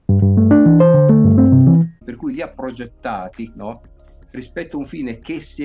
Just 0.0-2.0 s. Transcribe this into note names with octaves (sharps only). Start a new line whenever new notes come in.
G2
G2
A3
D4
E3
C5
D3
A3
G2
C4
C3
E3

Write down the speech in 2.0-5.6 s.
per cui li ha progettati no, rispetto a un fine che si